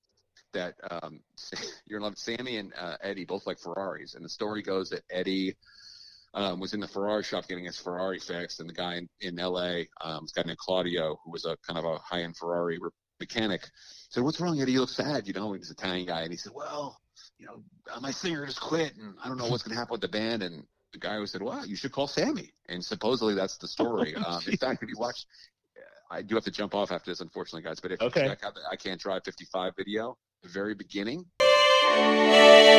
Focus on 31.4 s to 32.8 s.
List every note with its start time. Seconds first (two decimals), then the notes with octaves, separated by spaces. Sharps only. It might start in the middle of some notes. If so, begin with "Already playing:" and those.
Already playing: C5 D5
31.89 A3 D4 F#4
32.27 D5 E5